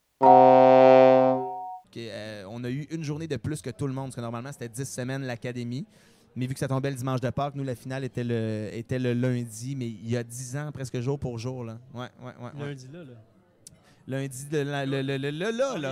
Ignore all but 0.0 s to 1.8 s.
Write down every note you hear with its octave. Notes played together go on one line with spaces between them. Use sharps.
C3 F#5 A#5